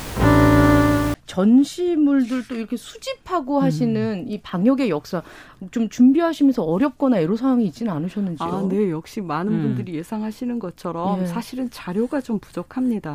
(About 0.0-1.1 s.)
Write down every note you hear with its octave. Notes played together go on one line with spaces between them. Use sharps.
A1 D4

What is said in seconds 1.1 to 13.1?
전시물들도 이렇게 수집하고 음. 하시는 이 방역의 역사 좀 준비하시면서 어렵거나 애로 사항이 있지는 않으셨는지요? 아, 네, 역시 많은 음. 분들이 예상하시는 것처럼 예. 사실은 자료가 좀 부족합니다.